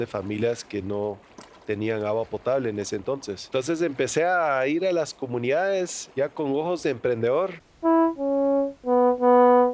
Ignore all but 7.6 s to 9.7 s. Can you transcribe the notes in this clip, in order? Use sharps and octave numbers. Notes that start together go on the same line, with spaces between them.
E4
C#4
B3
B3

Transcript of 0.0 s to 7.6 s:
de familias que no tenían agua potable en ese entonces. Entonces empecé a ir a las comunidades ya con ojos de emprendedor.